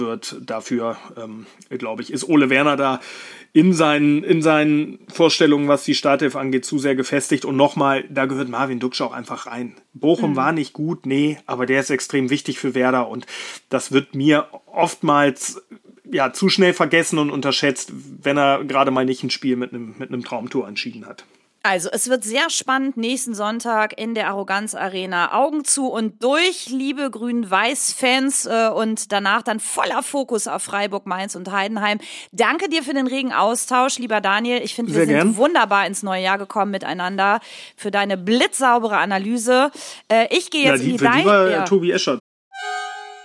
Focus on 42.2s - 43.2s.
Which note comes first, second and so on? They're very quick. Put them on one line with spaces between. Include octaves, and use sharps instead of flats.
G5 F#5 G#4